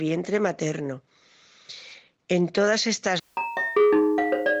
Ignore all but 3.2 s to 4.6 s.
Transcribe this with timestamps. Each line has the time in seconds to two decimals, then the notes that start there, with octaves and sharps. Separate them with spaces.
3.37 A#5
3.57 E5
3.76 G#4
3.93 D#4
4.18 F5
4.32 C5
4.46 D5